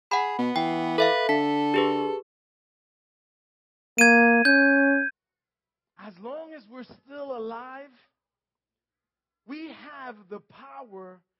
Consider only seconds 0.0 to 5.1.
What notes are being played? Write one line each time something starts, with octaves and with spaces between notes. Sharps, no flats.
G#4 F#5 B5
B2 B3
E3 G5
A4 B4 E5 F5
D3 A4 B6
G4 G#4 B4
A#3 G#6 D#7
C#4 G6